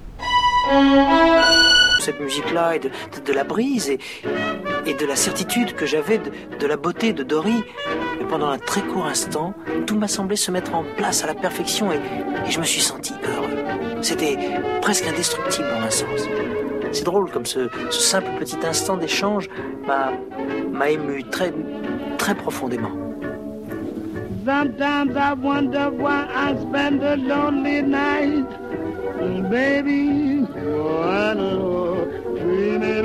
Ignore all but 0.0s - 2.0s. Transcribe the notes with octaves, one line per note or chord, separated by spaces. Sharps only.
B5
C#4
E4
F#6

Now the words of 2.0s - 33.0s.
cette musique-là et de, la brise et, de la certitude que j'avais de, la beauté de Dory. Mais pendant un très court instant, tout m'a semblé se mettre en place à la perfection et, je me suis senti heureux. C'était presque indestructible en un sens. C'est drôle comme ce, simple petit instant d'échange m'a ému très, très profondément. Sometimes I spend a lonely night. Baby, oh, I know, dreaming